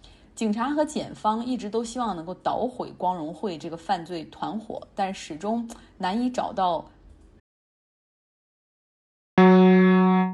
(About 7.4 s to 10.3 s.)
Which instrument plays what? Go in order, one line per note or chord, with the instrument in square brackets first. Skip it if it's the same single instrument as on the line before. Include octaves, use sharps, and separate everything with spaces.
[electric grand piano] F#3